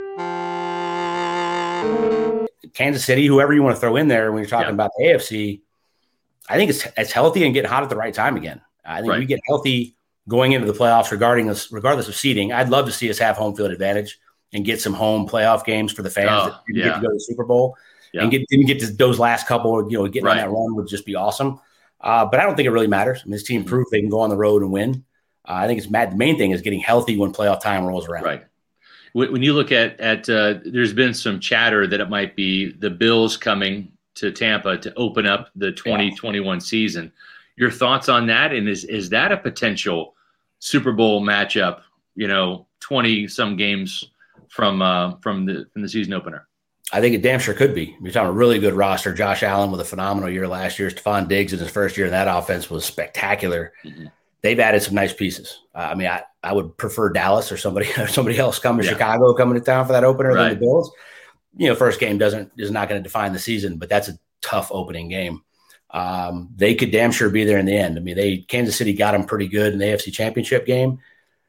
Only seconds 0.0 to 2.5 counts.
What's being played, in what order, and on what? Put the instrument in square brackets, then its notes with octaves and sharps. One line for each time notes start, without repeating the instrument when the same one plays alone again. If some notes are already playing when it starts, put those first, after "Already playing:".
Already playing: [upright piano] G4
[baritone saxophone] F3
[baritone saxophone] D#3 [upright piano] A3
[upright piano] A#3
A3
[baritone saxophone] D#3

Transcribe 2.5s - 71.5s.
Kansas City, whoever you want to throw in there when you're talking Yeah. about the AFC, I think it's it's healthy and getting hot at the right time again. I think Right. we get healthy going into the playoffs, regarding us, regardless of seeding. I'd love to see us have home field advantage and get some home playoff games for the fans Oh, that didn't yeah. get to go to the Super Bowl Yeah. and get didn't get to those last couple. You know, getting on that run would just be awesome. Uh, but I don't think it really matters. I mean, this team Mm-hmm. proved they can go on the road and win. Uh, I think it's mad. The main thing is getting healthy when playoff time rolls around. Right. When you look at at uh, there's been some chatter that it might be the Bills coming to Tampa to open up the 2021 season. Your thoughts on that? And is is that a potential Super Bowl matchup? You know, 20 some games from uh, from the from the season opener. I think it damn sure could be. You're talking a really good roster. Josh Allen with a phenomenal year last year. Stefon Diggs in his first year in that offense was spectacular. Mhm. They've added some nice pieces. Uh, I mean, I, I would prefer Dallas or somebody or somebody else coming Yeah. Chicago coming to town for that opener Right. than the Bills. You know, first game doesn't is not going to define the season, but that's a tough opening game. Um, they could damn sure be there in the end. I mean, they Kansas City got them pretty good in the AFC Championship game,